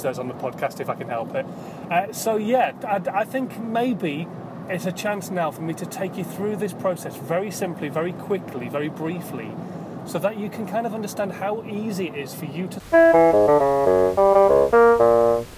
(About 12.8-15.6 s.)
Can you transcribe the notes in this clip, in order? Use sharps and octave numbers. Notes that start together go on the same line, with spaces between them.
E4
E3
G#2
D3
C#3
F#2
G3
G3
C#2
A#3
A#2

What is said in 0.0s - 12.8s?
those on the podcast if i can help it uh, so yeah I, I think maybe it's a chance now for me to take you through this process very simply very quickly very briefly so that you can kind of understand how easy it is for you to